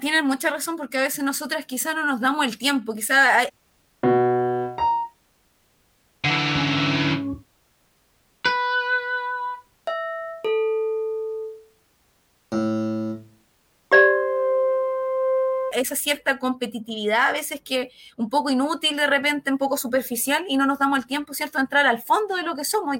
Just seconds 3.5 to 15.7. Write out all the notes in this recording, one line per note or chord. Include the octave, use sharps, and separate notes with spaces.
B2
A#5
D3 E3
G#2 C#4
B4
E5
A4
A2
G4 C5 D5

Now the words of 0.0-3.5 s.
Tienen mucha razón porque a veces nosotras quizá no nos damos el tiempo, quizá hay